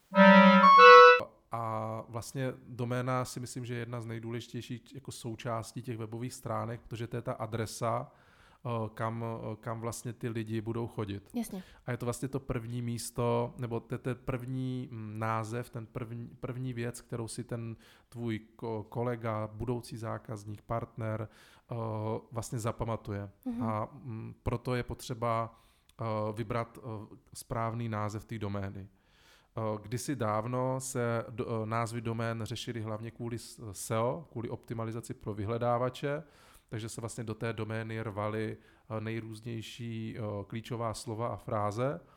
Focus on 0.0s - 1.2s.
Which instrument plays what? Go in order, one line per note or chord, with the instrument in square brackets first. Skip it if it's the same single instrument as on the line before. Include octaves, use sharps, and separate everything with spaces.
[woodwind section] F#3 G3
[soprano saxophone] C#6
[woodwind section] B4 E6